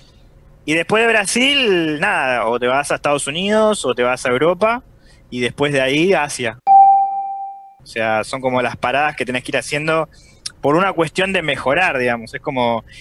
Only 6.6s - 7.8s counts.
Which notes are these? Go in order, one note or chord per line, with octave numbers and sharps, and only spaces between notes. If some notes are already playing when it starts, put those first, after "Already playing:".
G5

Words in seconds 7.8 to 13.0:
O sea, son como las paradas que tenés que ir haciendo por una cuestión de mejorar, digamos. Es como